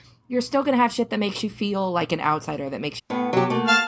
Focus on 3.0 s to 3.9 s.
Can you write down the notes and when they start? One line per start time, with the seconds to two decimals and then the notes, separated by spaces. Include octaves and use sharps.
3.10 A2 B3
3.33 F#3 G4
3.50 A3 A#3 F#4
3.68 F5 A5 F6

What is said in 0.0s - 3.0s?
You're still going to have shit that makes you feel like an outsider, that makes